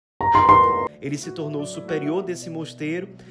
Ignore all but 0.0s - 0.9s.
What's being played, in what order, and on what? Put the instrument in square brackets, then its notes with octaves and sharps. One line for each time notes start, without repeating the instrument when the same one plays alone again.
[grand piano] A#5
C6
C6